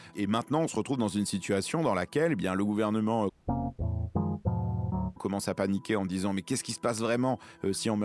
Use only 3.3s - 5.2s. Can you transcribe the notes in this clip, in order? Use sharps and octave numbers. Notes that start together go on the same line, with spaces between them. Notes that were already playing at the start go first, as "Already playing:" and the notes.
E1 C3 A#3 C#4
A1 E2 A2
F#2 D#3 F3 G#3
E2 G#2 B2 F3
D2 G#2 F#3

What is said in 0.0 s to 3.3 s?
Et maintenant, on se retrouve dans une situation dans laquelle eh bien, le gouvernement euh,